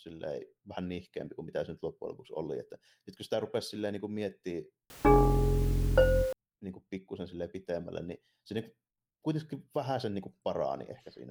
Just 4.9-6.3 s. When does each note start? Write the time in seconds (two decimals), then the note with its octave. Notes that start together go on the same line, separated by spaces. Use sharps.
5.05 F1 D4 G#4
5.98 C5